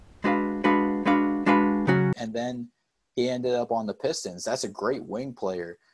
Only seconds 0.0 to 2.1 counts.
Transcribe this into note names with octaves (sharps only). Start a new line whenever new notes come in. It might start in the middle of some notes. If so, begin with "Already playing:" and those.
G#3 D4 F#4 B4 F5
G#3 D4 F#4 B4 F5
G#3 D4 F#4 B4 F5
G#3 D4 F#4 B4 F5
C#3 F#3 C#4 F#4